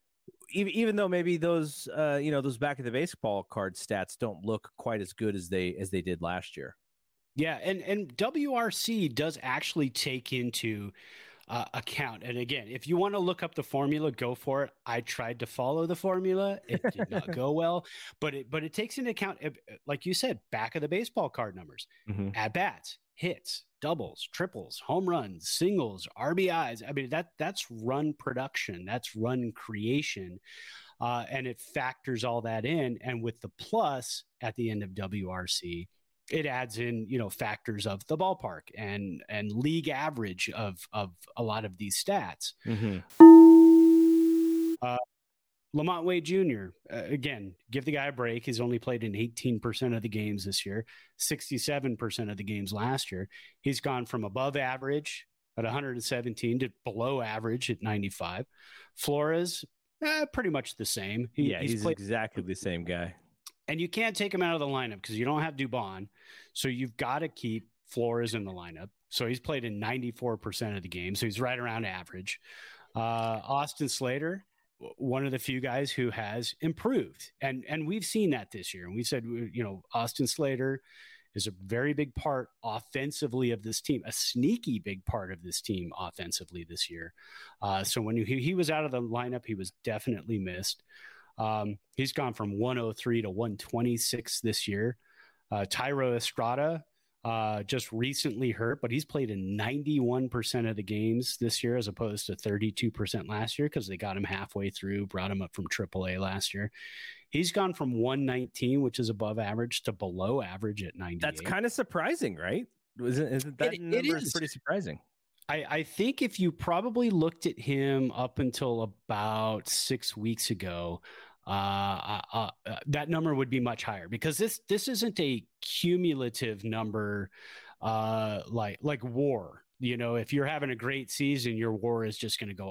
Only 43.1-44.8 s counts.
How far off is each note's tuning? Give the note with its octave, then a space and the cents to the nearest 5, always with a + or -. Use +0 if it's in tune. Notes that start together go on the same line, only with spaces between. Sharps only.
E4 -10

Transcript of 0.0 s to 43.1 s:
Even, even though maybe those uh, you know those back of the baseball card stats don't look quite as good as they as they did last year. Yeah, and and WRC does actually take into uh, account. And again, if you want to look up the formula, go for it. I tried to follow the formula; it did not go well. But it but it takes into account, like you said, back of the baseball card numbers, mm-hmm. at bats, hits, doubles, triples, home runs, singles, RBIs. I mean that that's run production, that's run creation, uh, and it factors all that in. And with the plus at the end of WRC it adds in you know factors of the ballpark and and league average of of a lot of these stats. Mm-hmm.